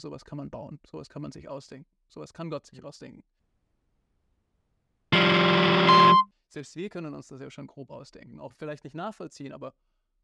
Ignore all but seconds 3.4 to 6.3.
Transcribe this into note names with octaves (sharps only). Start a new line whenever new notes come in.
F3 G3
C6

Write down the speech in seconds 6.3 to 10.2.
Selbst wir können uns das ja schon grob ausdenken. Auch vielleicht nicht nachvollziehen, aber